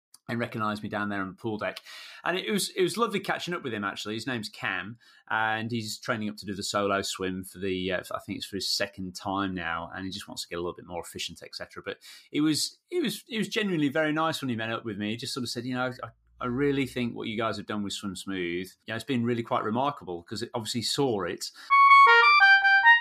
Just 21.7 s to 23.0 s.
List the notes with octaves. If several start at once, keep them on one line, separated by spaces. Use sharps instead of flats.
C#6
C#6
A#4
D6
G5
G5
A#5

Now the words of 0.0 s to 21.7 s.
and recognised me down there on the pool deck, and it was it was lovely catching up with him. Actually, his name's Cam, and he's training up to do the solo swim for the uh, I think it's for his second time now, and he just wants to get a little bit more efficient, etc. But it was it was it was genuinely very nice when he met up with me. He just sort of said, you know, I, I really think what you guys have done with Swim Smooth, yeah, it's been really quite remarkable because it obviously saw it